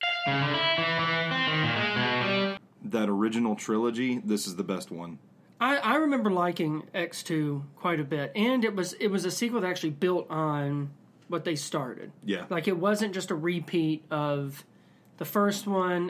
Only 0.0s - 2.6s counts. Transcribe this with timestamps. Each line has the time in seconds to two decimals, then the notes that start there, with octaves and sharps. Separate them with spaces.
0.03 F5
0.27 C#3
0.41 D3
0.54 E4
0.78 E3
0.99 E3
1.31 C4
1.47 D#3
1.63 A#2
1.76 G#3
1.96 B2
2.21 G3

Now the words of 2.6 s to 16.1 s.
that original trilogy, this is the best one. I, I remember liking X two quite a bit, and it was it was a sequel that actually built on what they started. Yeah. like it wasn't just a repeat of the first one.